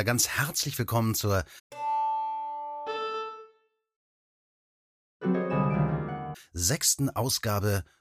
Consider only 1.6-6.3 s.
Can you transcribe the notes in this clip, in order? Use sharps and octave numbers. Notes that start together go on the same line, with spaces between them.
D4
A4
F#3 C4 F#4 G4 A4 B4
G#4 A4 C5 C#5 D#5
C2 D3 D#5 G#5 B5 E7
C#2 D#3 D7
D#2
F#5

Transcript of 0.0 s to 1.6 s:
Ganz herzlich willkommen zur